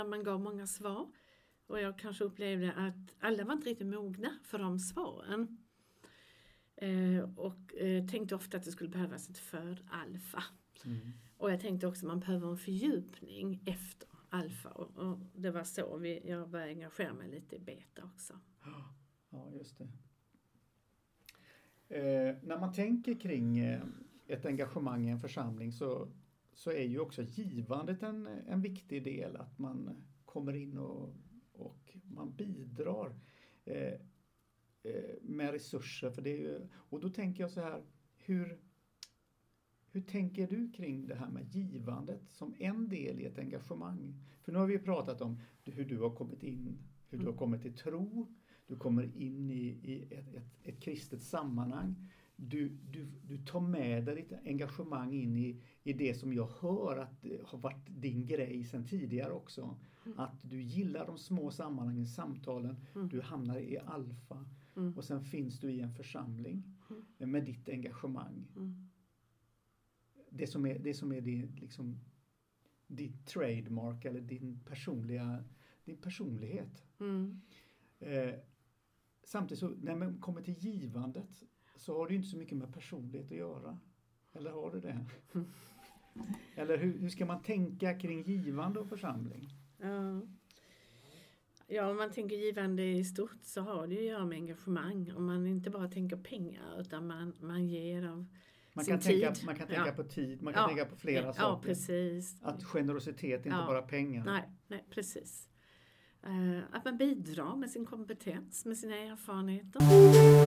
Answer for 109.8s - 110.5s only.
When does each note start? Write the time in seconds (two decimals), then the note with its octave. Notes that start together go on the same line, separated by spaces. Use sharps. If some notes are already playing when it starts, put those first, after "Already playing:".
Already playing: D3
109.90 G4
110.13 A4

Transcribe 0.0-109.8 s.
man gav många svar. Och jag kanske upplevde att alla var inte riktigt mogna för de svaren. Eh, och eh, tänkte ofta att det skulle behövas ett för-alfa. Mm. Och jag tänkte också att man behöver en fördjupning efter alfa och, och det var så vi, jag började engagera mig lite i beta också. Ja, just det. Eh, när man tänker kring eh, ett engagemang i en församling så, så är ju också givandet en, en viktig del, att man kommer in och, och man bidrar eh, eh med resurser. För det är ju, och då tänker jag så här, hur, hur tänker du kring det här med givandet som en del i ett engagemang? För nu har vi pratat om hur du har kommit in, hur du har mm. kommit till tro, du kommer in i, i ett, ett, ett kristet sammanhang. Du, du, du tar med dig ditt engagemang in i, i det som jag hör att har varit din grej sedan tidigare också. Mm. Att du gillar de små sammanhangen, samtalen, mm. du hamnar i alfa mm. och sen finns du i en församling mm. med ditt engagemang. Det som är, det som är din, liksom, ditt trademark eller din personliga din personlighet. Mm. Eh, samtidigt så när man kommer till givandet så har det inte så mycket med personlighet att göra. Eller har det det? Mm. Eller hur, hur ska man tänka kring givande och församling? Ja. Ja, om man tänker givande i stort så har det ju att göra med engagemang. Om man inte bara tänker pengar utan man, man ger av man kan, tänka, man kan tänka ja. på tid, man kan ja. tänka på flera ja, saker. Precis. Att generositet är inte bara pengar. Nej, nej precis. Uh, att man bidrar med sin kompetens, med sina erfarenheter,